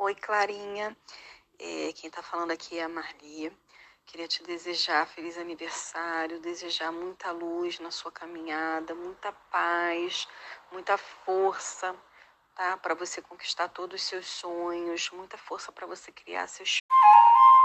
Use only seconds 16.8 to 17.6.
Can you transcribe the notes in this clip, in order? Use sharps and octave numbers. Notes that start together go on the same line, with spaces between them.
C6
G#5
A#5
C6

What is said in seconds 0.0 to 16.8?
Oi, Clarinha. É, quem está falando aqui é a Marlia. Queria te desejar feliz aniversário, desejar muita luz na sua caminhada, muita paz, muita força, tá? Para você conquistar todos os seus sonhos, muita força para você criar seus